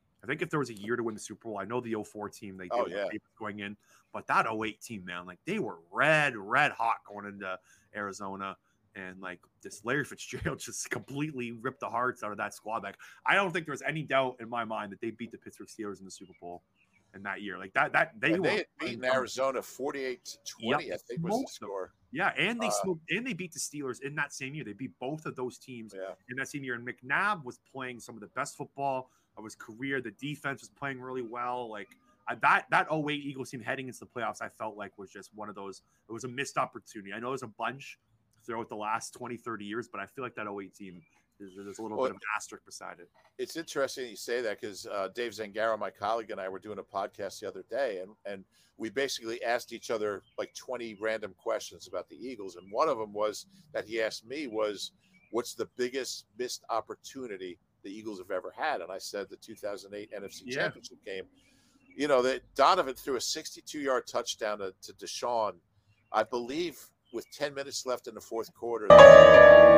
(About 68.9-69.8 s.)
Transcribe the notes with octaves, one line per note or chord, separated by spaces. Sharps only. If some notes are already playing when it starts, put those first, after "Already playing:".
Already playing: D#2 E3 D5 D#5
C#5
D5